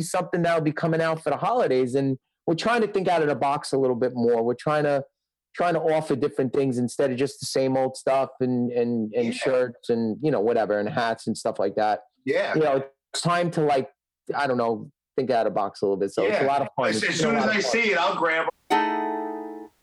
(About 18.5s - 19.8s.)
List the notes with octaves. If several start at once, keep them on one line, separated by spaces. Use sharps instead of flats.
A3 D#4 E4 G#4 A4 F#5